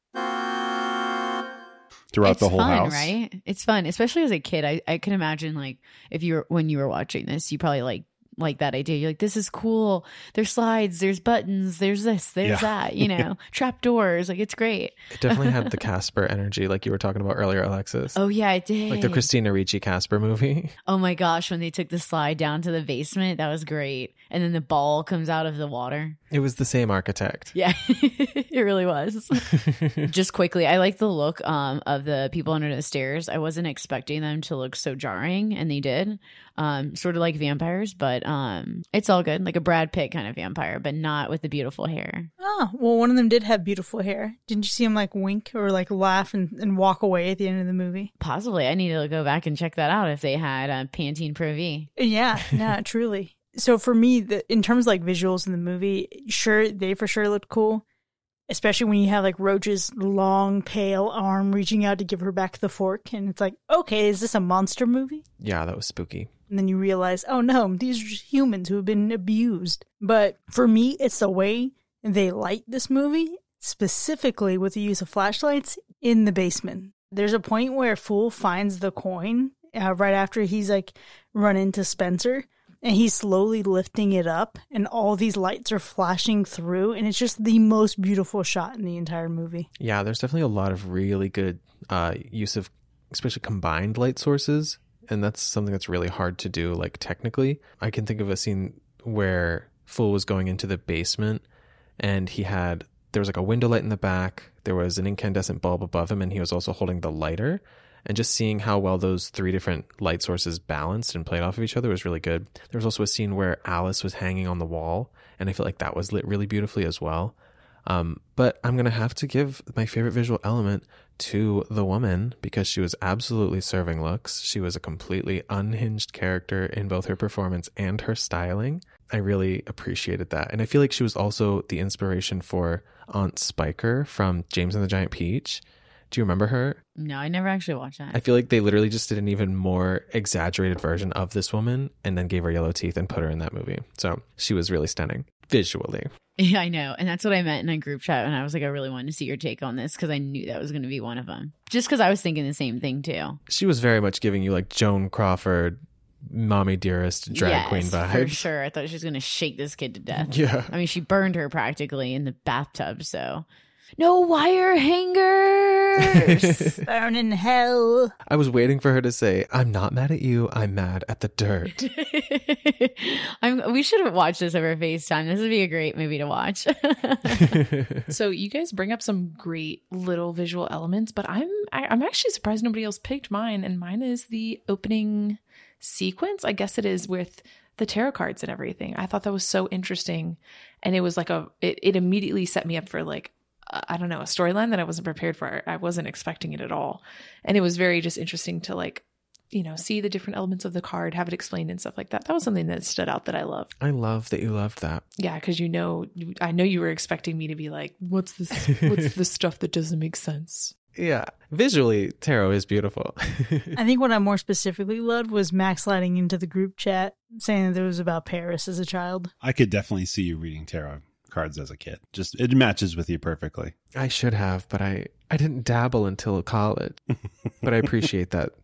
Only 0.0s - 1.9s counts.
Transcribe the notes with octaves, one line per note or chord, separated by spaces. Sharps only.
A#3 C4 F4 F#4 G6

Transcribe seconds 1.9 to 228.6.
throughout it's the whole fun, house. right? It's fun, especially as a kid. I, I can imagine like if you were when you were watching this, you probably like like that idea. You're like, this is cool. There's slides, there's buttons, there's this, there's Yeah. that, you know, trap doors. Like it's great. It definitely had the Casper energy, like you were talking about earlier, Alexis. Oh yeah, it did. Like the Christina Ricci Casper movie. oh my gosh, when they took the slide down to the basement, that was great. And then the ball comes out of the water. It was the same architect. Yeah, it really was. Just quickly, I like the look um, of the people under the stairs. I wasn't expecting them to look so jarring, and they did. Um, sort of like vampires, but um, it's all good, like a Brad Pitt kind of vampire, but not with the beautiful hair. Oh, well, one of them did have beautiful hair. Didn't you see him like wink or like laugh and, and walk away at the end of the movie? Possibly, I need to go back and check that out if they had uh, Pantene Pro V. Yeah, yeah, truly. So for me, the, in terms of like visuals in the movie, sure, they for sure looked cool. Especially when you have like Roach's long, pale arm reaching out to give her back the fork. And it's like, okay, is this a monster movie? Yeah, that was spooky. And then you realize, oh no, these are just humans who have been abused. But for me, it's the way they light this movie, specifically with the use of flashlights in the basement. There's a point where Fool finds the coin uh, right after he's like run into Spencer and he's slowly lifting it up and all these lights are flashing through and it's just the most beautiful shot in the entire movie. Yeah, there's definitely a lot of really good uh, use of, especially combined light sources, and that's something that's really hard to do. Like technically, I can think of a scene where Fool was going into the basement, and he had there was like a window light in the back, there was an incandescent bulb above him, and he was also holding the lighter. And just seeing how well those three different light sources balanced and played off of each other was really good. There was also a scene where Alice was hanging on the wall, and I felt like that was lit really beautifully as well. Um, but I'm to have to give my favorite visual element to the woman because she was absolutely serving looks. She was a completely unhinged character in both her performance and her styling. I really appreciated that. And I feel like she was also the inspiration for Aunt Spiker from James and the Giant Peach. Do you remember her? No, I never actually watched that. I feel like they literally just did an even more exaggerated version of this woman and then gave her yellow teeth and put her in that movie. So she was really stunning visually. yeah, I know. And that's what I meant in a group chat. And I was like, I really wanted to see your take on this because I knew that was going to be one of them. Just because I was thinking the same thing too. She was very much giving you like Joan Crawford, mommy dearest drag Yes, queen For sure. I thought she was going to shake this kid to death. Yeah. I mean, she burned her practically in the bathtub. So no wire hangers. Burn in hell. I was waiting for her to say, I'm not mad at you, I'm mad at the dirt. I'm, we should have watched this over FaceTime. This would be a great movie to watch. So you guys bring up some great little visual elements, but I'm I, I'm actually surprised nobody else picked mine, and mine is the opening sequence. I guess it is with the tarot cards and everything. I thought that was so interesting, and it was like a it, it immediately set me up for like I don't know a storyline that I wasn't prepared for. I wasn't expecting it at all, and it was very just interesting to like you know see the different elements of the card, have it explained and stuff like that. That was something that stood out that I loved. I love that you loved that. Yeah, because you know, I know you were expecting me to be like, "What's this? What's the stuff that doesn't make sense?" Yeah. Visually, tarot is beautiful. I think what I more specifically loved was Max sliding into the group chat saying that it was about Paris as a child. I could definitely see you reading tarot cards as a kid. Just it matches with you perfectly. I should have, but I, I didn't dabble until college. but I appreciate that.